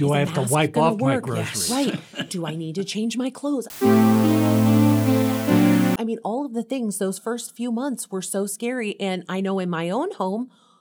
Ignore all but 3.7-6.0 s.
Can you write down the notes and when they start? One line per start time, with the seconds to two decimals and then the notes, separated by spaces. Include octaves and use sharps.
3.81 A2 A3 C4 G4
4.23 D#4
4.64 D4
5.06 C4
5.47 A#2 F#3 C4 D4